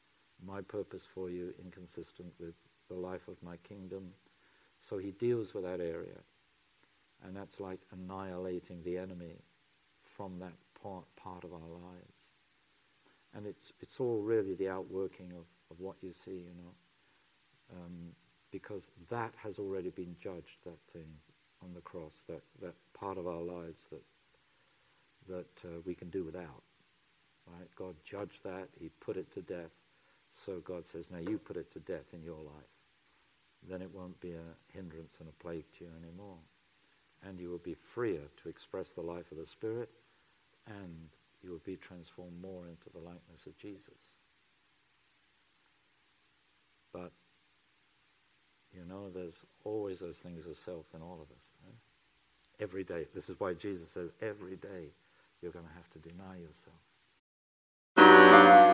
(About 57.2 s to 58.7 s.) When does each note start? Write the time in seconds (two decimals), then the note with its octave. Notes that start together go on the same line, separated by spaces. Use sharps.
57.98 G2 F#3 D#4
58.30 D4 F5